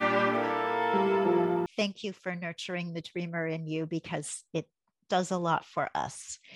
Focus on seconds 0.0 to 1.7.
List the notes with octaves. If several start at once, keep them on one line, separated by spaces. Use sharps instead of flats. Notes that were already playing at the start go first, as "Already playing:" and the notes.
Already playing: A#2 G3 D4 G4
A#3 E4 A4
G3
F3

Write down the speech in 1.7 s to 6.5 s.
thank you for nurturing the dreamer in you because it does a lot for us.